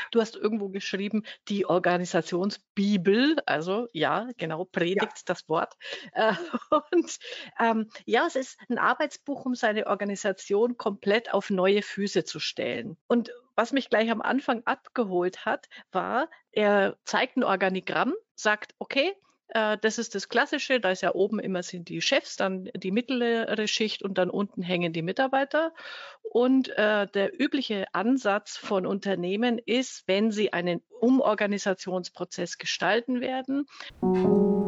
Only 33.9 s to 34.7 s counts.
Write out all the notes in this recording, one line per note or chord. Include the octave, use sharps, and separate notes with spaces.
F#3
G#3
G3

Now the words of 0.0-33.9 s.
Du hast irgendwo geschrieben, die Organisationsbibel, also ja, genau, predigt ja. das Wort. Äh, und ähm, ja, es ist ein Arbeitsbuch, um seine Organisation komplett auf neue Füße zu stellen. Und was mich gleich am Anfang abgeholt hat, war, er zeigt ein Organigramm, sagt, okay, das ist das Klassische. Da ist ja oben immer sind die Chefs, dann die mittlere Schicht und dann unten hängen die Mitarbeiter. Und äh, der übliche Ansatz von Unternehmen ist, wenn sie einen Umorganisationsprozess gestalten werden,